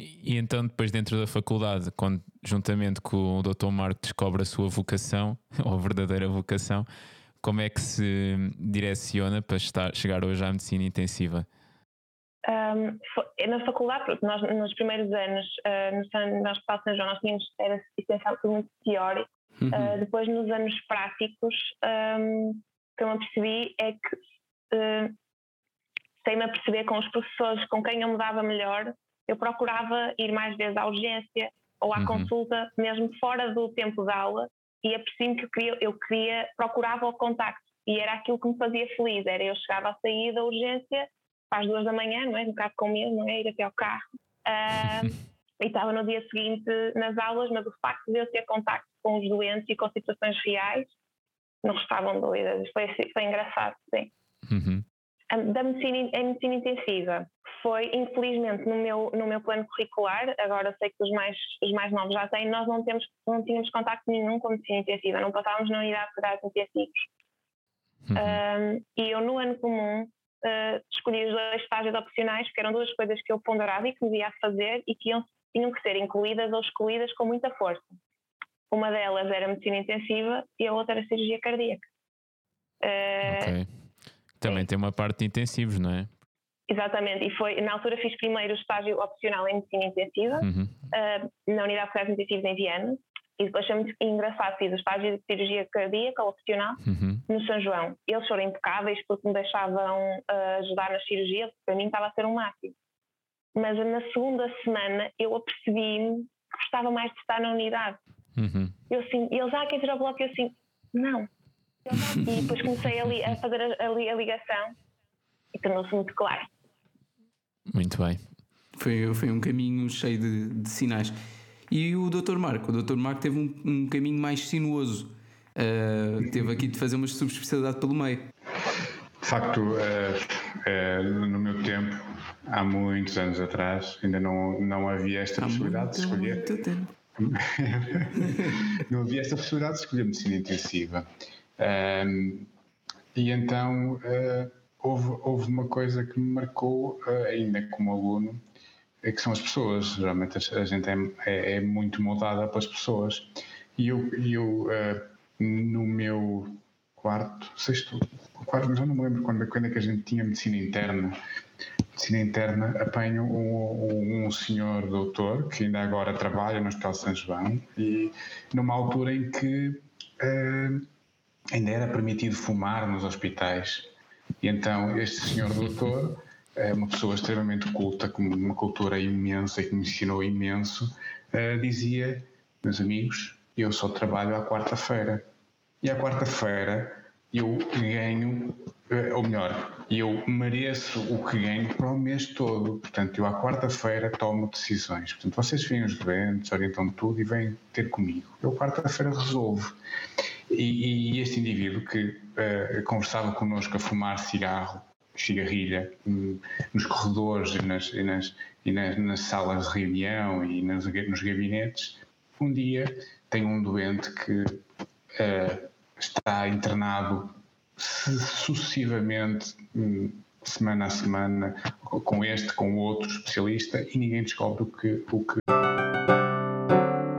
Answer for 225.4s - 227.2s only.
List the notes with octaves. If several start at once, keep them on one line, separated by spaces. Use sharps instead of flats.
C3 G3 D4 E5
F#5
G5
F#5
C3 G3 D4 F#5
D3 F#3 C4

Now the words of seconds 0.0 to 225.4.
E então, depois, dentro da faculdade, quando, juntamente com o Dr. Marco, descobre a sua vocação, ou a verdadeira vocação, como é que se direciona para estar, chegar hoje à medicina intensiva? Um, na faculdade, porque nós nos primeiros anos, uh, no, Hospital São João, nós tínhamos, era essencial muito teórico. Uhum. Uh, depois, nos anos práticos, um, o que eu me apercebi é que uh, sem-me a perceber com os professores com quem eu me dava melhor, eu procurava ir mais vezes à urgência ou à uhum. consulta, mesmo fora do tempo de aula, e apercebi-me que eu queria, eu queria, procurava o contacto, e era aquilo que me fazia feliz, era eu chegava a sair da urgência às duas da manhã, não é? Um bocado com medo, não é? Ir até ao carro. Uh, e estava no dia seguinte nas aulas, mas o facto de eu ter contacto com os doentes e com situações reais não estavam dúvidas. Foi, foi engraçado, sim. Uhum. Da medicina, a medicina intensiva foi, infelizmente, no meu, no meu plano curricular, agora sei que os mais, os mais novos já têm, nós não, temos, não tínhamos contacto nenhum com medicina intensiva, não passávamos na unidade de cuidados intensivos. Uhum. e eu, no ano comum, uh, escolhi os dois estágios opcionais, porque eram duas coisas que eu ponderava e que me via a fazer e que iam, tinham que ser incluídas ou excluídas com muita força. Uma delas era medicina intensiva e a outra era cirurgia cardíaca. Uh, ok. Também sim. tem uma parte de intensivos, não é? Exatamente, e foi, na altura fiz primeiro o estágio opcional em medicina intensiva, uhum. uh, na unidade de cuidados intensivos em Viana, e depois foi muito engraçado, fiz o estágio de cirurgia cardíaca opcional uhum. no São João. Eles foram impecáveis porque me deixavam uh, ajudar na cirurgia, para mim estava a ser um máximo. Mas na segunda semana eu apercebi-me que gostava mais de estar na unidade. Uhum. Eu assim, eles, ah, quer tirar o bloco? Eu assim, não. E depois comecei ali a fazer a, a, a ligação e tornou-se muito claro. Muito bem. Foi, foi um caminho cheio de, de sinais. E o Dr. Marco, o Dr. Marco teve um, um caminho mais sinuoso. Uh, teve aqui de fazer uma subespecialidade pelo meio. De facto, uh, uh, no meu tempo, há muitos anos atrás, ainda não, não havia esta há possibilidade muito, de escolher. Muito tempo. não havia esta possibilidade de escolher medicina intensiva. e então houve, houve uma coisa que me marcou, ainda como aluno, é que são as pessoas. Geralmente a, gente é, é, é, muito moldada pelas pessoas. E eu, eu uh, no meu quarto, sexto, quarto, já não me lembro quando, quando é que a gente tinha medicina interna. Medicina interna, apanho um, um senhor doutor que ainda agora trabalha no Hospital São João e numa altura em que uh, ainda era permitido fumar nos hospitais. E então este senhor doutor é uma pessoa extremamente culta, com uma cultura imensa e que me ensinou imenso, uh, dizia: Meus amigos, eu só trabalho à quarta-feira. E à quarta-feira eu ganho, uh, ou melhor, eu mereço o que ganho para o mês todo. Portanto, eu à quarta-feira tomo decisões. Portanto, vocês vêm os doentes, orientam tudo e vêm ter comigo. Eu quarta-feira resolvo. E, e, este indivíduo que uh, conversava connosco a fumar cigarro cigarrilha nos corredores e nas, e nas, e nas, nas salas de reunião e nos, nos gabinetes, um dia tem um doente que uh, está internado sucessivamente, um, semana a semana, com este, com outro especialista, e ninguém descobre o que, o que,